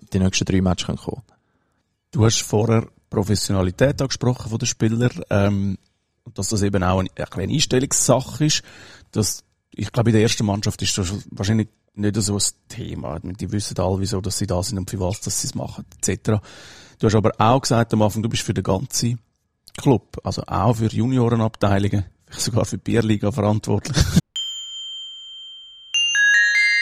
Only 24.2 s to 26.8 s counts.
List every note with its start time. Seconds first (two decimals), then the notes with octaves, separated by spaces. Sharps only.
24.36 G7
25.94 F7
26.15 G#6
26.34 A#6
26.55 C7